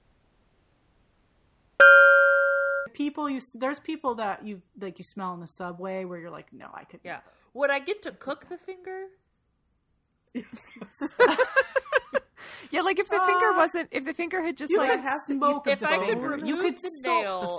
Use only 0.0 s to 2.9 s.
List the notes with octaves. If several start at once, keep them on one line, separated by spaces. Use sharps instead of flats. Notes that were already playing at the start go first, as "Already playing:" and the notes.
C#5 F6 G6